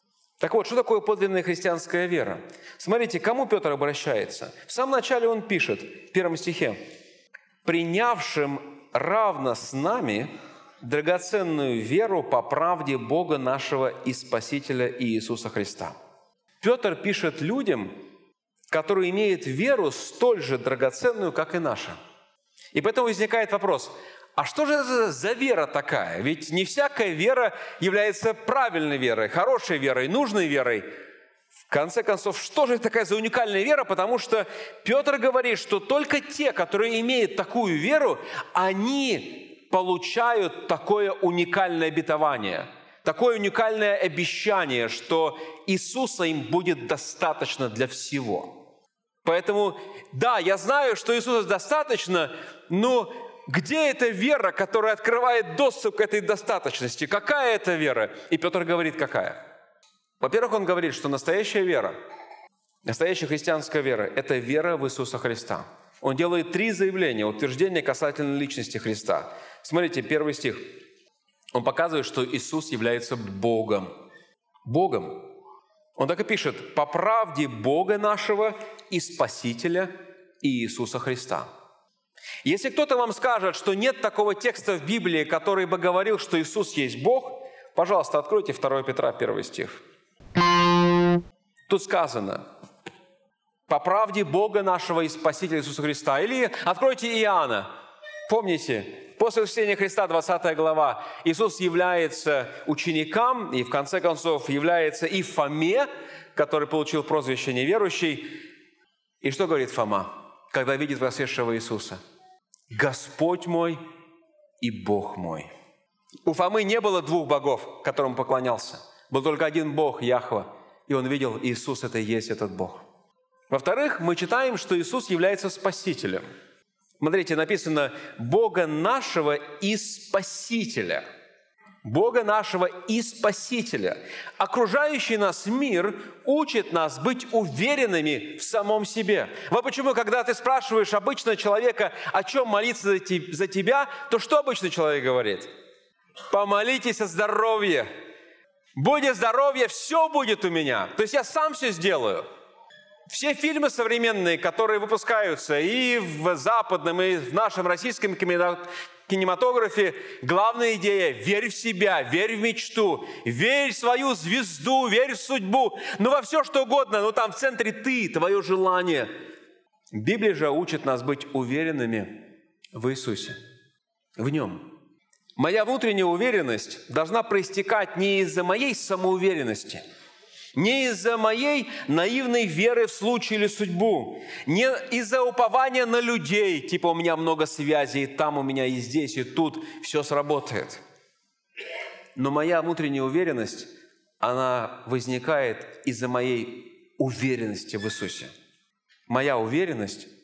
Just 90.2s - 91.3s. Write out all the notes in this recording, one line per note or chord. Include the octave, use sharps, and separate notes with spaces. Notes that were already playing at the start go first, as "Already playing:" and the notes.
F3 C6